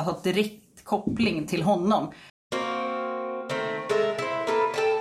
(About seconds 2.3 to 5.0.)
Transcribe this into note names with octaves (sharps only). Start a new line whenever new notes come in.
A#3 C4 F#4
D#3 A3 C4
G#3 A4 A#4 E5
E4 C5
A#3 A4 B4
A4 G5 A5